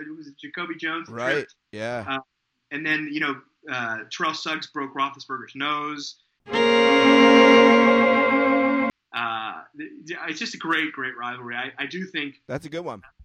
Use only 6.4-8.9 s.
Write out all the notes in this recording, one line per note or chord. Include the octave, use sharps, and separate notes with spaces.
A#3 C#4 G#4 A#4 C5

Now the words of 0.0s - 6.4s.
It was Jacoby Jones Right? tripped, Yeah. Uh, and then you know uh, Terrell Suggs broke Roethlisberger's nose.